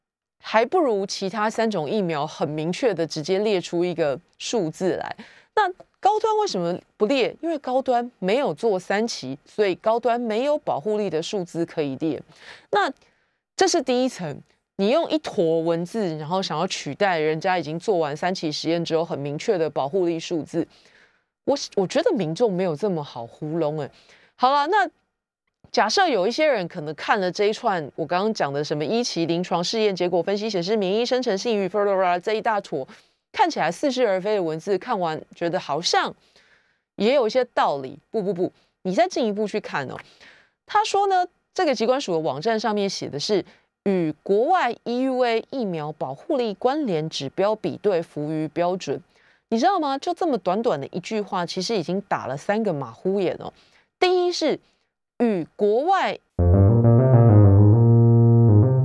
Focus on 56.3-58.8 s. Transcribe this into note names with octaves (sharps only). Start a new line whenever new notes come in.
F2
G2
A#2
A#2
C3
A#2
G#2
G2
G#2
A#2
G#2
C3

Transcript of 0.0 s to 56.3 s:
还不如其他三种疫苗很明确的直接列出一个数字来。那高端为什么不列？因为高端没有做三期，所以高端没有保护力的数字可以列。那这是第一层，你用一坨文字，然后想要取代人家已经做完三期实验之后很明确的保护力数字，我我觉得民众没有这么好糊弄哎。好了，那假设有一些人可能看了这一串我刚刚讲的什么一期临床试验结果分析显示，免疫生成性与这一大坨。看起来似是而非的文字，看完觉得好像也有一些道理。不不不，你再进一步去看哦。他说呢，这个机关署的网站上面写的是 与国外 EUA 疫苗保护力关联指标比对，符于标准。你知道吗？就这么短短的一句话，其实已经打了三个马虎眼哦。第一是与国外。